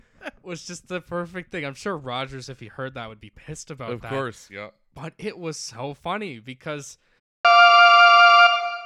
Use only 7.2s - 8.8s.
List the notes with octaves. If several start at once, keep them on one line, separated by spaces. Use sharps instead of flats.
F5 D6